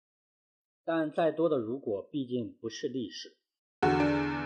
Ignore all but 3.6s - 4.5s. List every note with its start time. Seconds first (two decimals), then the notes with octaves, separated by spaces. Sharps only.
3.83 E2 D3 F#4
4.00 D4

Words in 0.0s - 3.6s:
但再多的如果，毕竟不是历史。